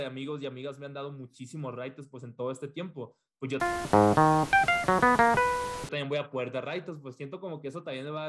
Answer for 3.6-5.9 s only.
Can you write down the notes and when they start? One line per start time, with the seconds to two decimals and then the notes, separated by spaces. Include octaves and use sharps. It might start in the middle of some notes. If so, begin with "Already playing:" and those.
3.61 F4
3.93 G#2
4.17 D#3
4.53 G5
4.68 F5
4.88 F#3
5.03 B3
5.19 A#3
5.37 B4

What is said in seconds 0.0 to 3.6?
amigos y amigas me han dado muchísimos raitos, pues, en todo este tiempo, pues yo